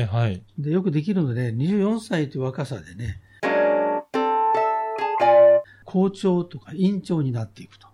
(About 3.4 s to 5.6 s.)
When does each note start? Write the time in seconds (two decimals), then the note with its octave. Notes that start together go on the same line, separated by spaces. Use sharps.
3.43 F#3 G#3 A#3 C#4 D4
4.14 C4 A4
4.54 A4 E5
4.98 G#4 A5
5.20 A#2 F4 D5 G#5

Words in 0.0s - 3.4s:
はい。で、よくできるので、24歳という若さでね、